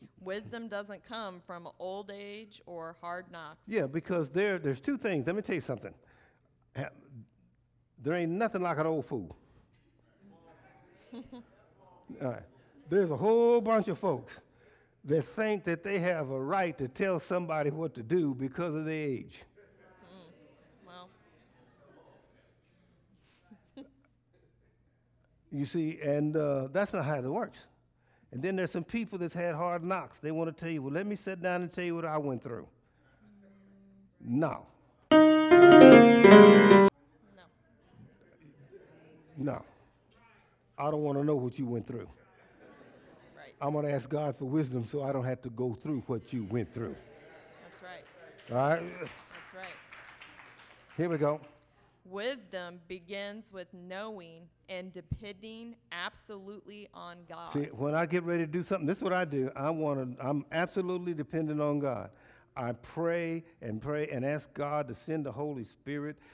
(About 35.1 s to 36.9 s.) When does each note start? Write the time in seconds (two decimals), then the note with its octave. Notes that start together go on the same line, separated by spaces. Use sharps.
35.11 D#4
35.51 F4
35.62 F4
35.72 D#4
35.81 C4
35.92 A#3
36.24 G3
36.31 G#3
36.70 G3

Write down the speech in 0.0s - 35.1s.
Wisdom doesn't come from old age or hard knocks. Yeah, because there, there's two things. Let me tell you something. There ain't nothing like an old fool. All right. There's a whole bunch of folks that think that they have a right to tell somebody what to do because of their age. Well, You see, and uh, that's not how it works. And then there's some people that's had hard knocks. They want to tell you, well, let me sit down and tell you what I went through. No,